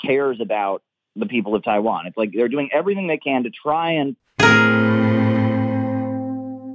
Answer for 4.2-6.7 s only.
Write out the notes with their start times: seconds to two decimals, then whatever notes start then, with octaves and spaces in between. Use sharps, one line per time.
4.40 A2 C4 G#4 A#4